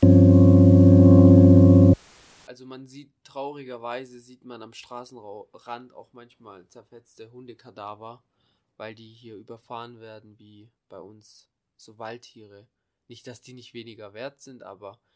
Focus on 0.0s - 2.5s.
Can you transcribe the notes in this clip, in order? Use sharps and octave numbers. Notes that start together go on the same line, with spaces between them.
G2 F3 C4 C#4